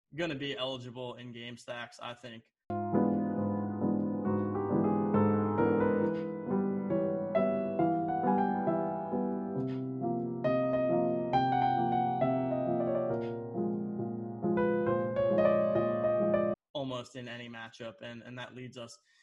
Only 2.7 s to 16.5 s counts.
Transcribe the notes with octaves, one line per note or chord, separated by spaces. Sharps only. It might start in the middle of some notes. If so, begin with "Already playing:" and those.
Already playing: G#2 F4
E3 G#3 B3 D4
G#2
E3 G#3 B3 D4
G#2 F#4
G4
E3 G#3 B3 D4
G#4
G#2 A4
E3 G#3 B3 D4 A#4
B4
E3
G3 B3
E3 C#5
G3 B3 E5
E3 F5
F#5
G3 B3 G#5
G5
E3 E5
G3 B3
C3
F3 A#3
C3 D#5
D#5
F3 A#3
C3 G5
F#5
G5
F3 A#3
F#5
C3 E5
D#5
F3 A#3
D5
C#5
D5
A#2 A#4
F3 G#3
A#2
F3 G#3
B4
A#2 C5
C#5
F3 G#3
D#5
D5
A#2 D#5
D#5
F3 G#3
D5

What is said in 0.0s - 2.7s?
going to be eligible in game stacks, I think,